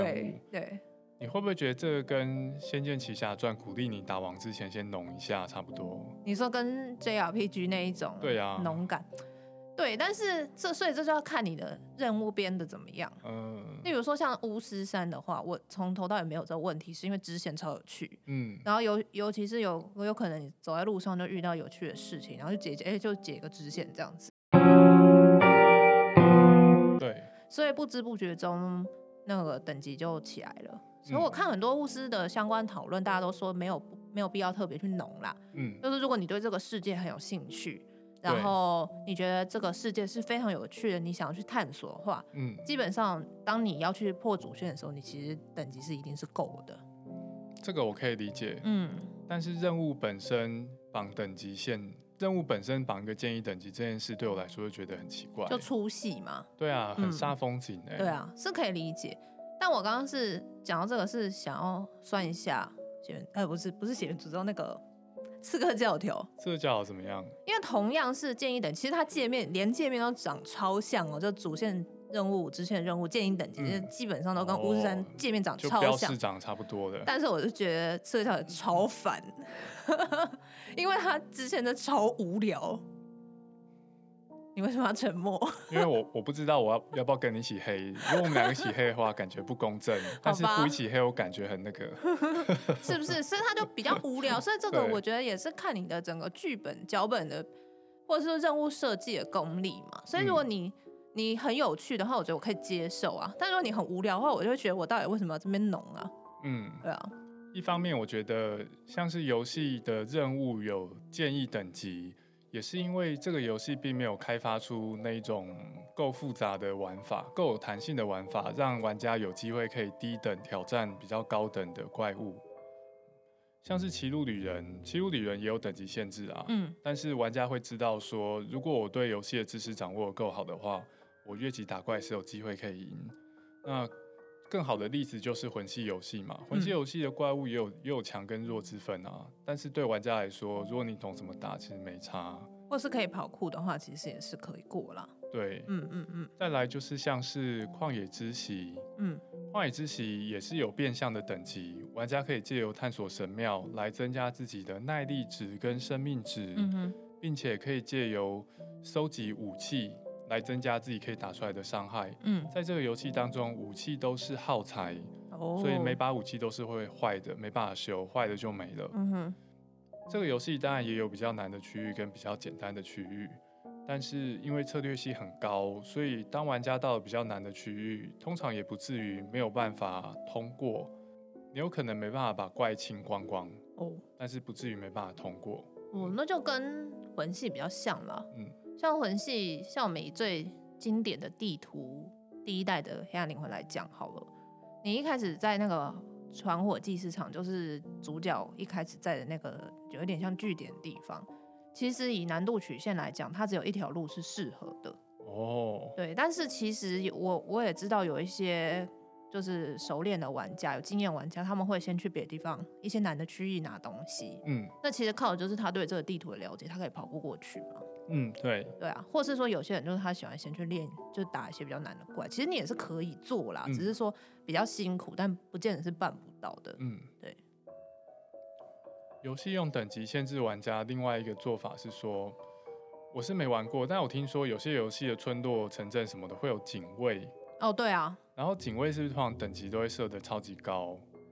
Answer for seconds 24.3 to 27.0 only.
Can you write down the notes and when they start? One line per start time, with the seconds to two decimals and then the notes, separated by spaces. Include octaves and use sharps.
24.54 F3 F#3 C#4
25.41 G4 A#4 D5
26.17 F3 B3